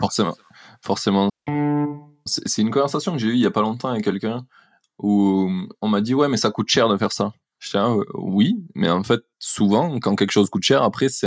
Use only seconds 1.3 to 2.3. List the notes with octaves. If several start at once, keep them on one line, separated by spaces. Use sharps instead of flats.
D3